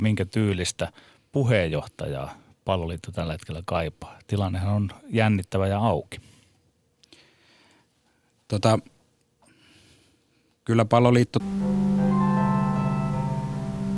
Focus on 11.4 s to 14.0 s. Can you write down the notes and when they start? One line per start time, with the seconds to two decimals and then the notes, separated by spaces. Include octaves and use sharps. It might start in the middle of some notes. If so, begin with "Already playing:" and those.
Already playing: G3
11.60 D2
11.98 D2 G5
12.11 C6
12.20 A5
12.29 G5
12.37 C3 E5
12.75 C3 E5
13.13 C3
13.52 G3